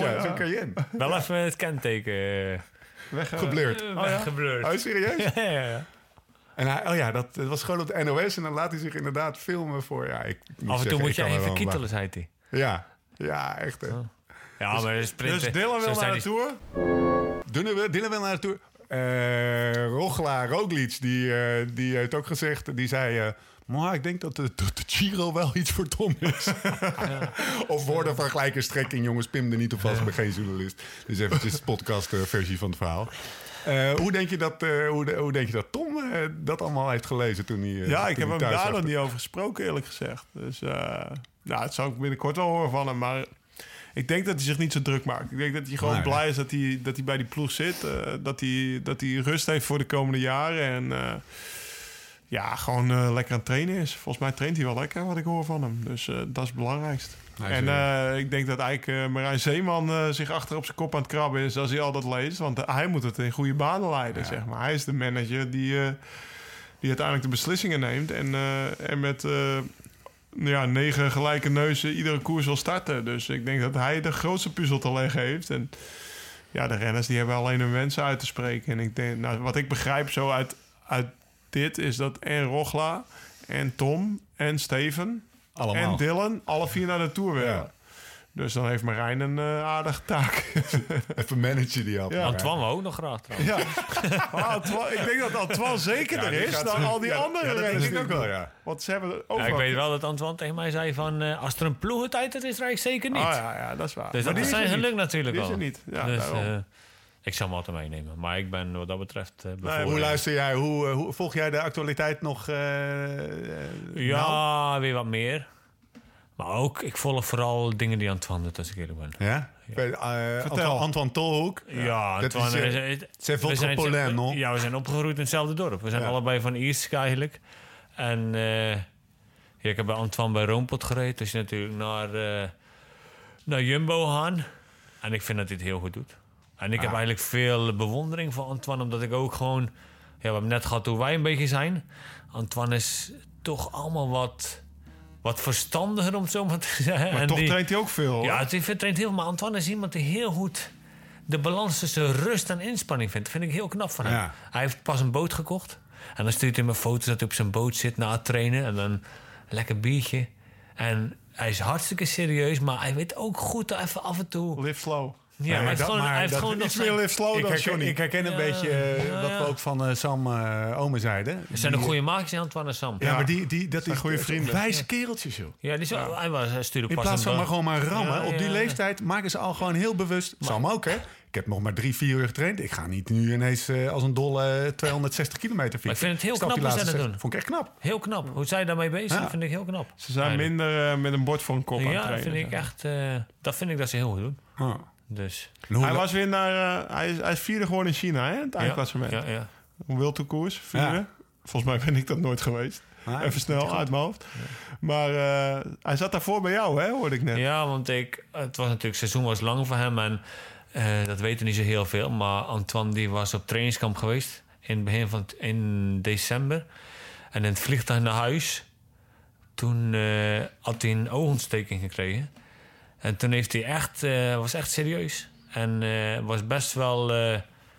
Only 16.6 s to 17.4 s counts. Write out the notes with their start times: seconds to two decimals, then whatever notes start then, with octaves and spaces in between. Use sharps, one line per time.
16.74 G1 F2 C3 C#5